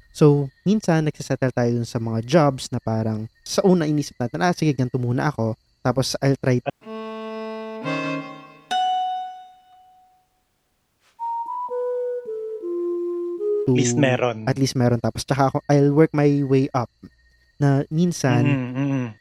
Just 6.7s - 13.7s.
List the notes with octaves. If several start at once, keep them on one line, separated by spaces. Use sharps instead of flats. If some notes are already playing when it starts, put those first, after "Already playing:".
A3
D#3 C#4 C5
F#5
A#5
B5
B4
A4
F4
G#4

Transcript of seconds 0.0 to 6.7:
So, minsan, nagsasettle tayo dun sa mga jobs na parang sa una inisip natin, ah, sige, ganito muna ako. Tapos, I'll try to...